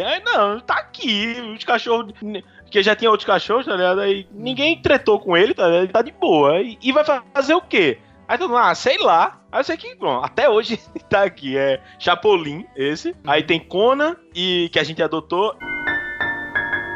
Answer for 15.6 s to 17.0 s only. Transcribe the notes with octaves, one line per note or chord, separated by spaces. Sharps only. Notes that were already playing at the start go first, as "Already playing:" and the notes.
Already playing: F#6 C7
A6
A6
G#6
G#6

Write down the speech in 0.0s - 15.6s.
aí? Não, tá aqui, os cachorros. Porque já tinha outros cachorros, tá ligado? Aí ninguém tretou com ele, tá ligado? Ele tá de boa. E, e vai fazer o quê? Aí todo mundo, ah, sei lá. Aí eu sei que, bom, até hoje tá aqui. É Chapolin, esse. Aí tem Conan, e, que a gente adotou.